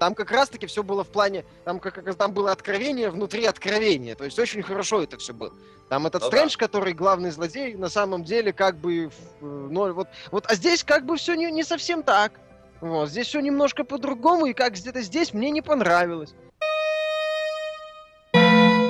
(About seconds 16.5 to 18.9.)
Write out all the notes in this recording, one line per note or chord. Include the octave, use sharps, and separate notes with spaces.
D#5
F3 A3 B4 F5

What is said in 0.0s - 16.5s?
Там как раз-таки все было в плане, там как там было откровение внутри откровения. То есть очень хорошо это все было. Там этот ну, Стрэндж, да. который главный злодей, на самом деле как бы ну, вот, вот, а здесь как бы все не, не совсем так. Вот, здесь все немножко по-другому, и как где-то здесь мне не понравилось.